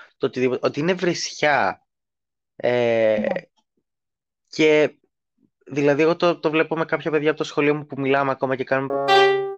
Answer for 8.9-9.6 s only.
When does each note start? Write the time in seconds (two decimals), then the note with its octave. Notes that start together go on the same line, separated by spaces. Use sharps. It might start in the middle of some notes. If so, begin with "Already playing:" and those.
Already playing: C#3
9.08 G4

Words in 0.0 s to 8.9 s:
το οτιδήποτε, ότι είναι βρισιά. Ε, ναι. Και δηλαδή εγώ το, το βλέπω με κάποια παιδιά από το σχολείο μου που μιλάμε ακόμα και κάνουμε